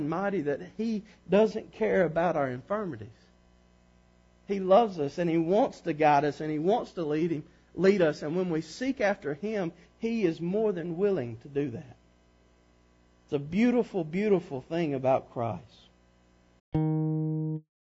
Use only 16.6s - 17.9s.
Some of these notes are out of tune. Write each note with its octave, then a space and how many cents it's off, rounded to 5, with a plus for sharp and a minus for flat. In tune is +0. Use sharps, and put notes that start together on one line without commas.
D#3 +5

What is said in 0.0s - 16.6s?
and mighty that he doesn't care about our infirmities. He loves us and he wants to guide us and he wants to lead him, lead us. And when we seek after him, he is more than willing to do that. It's a beautiful, beautiful thing about Christ.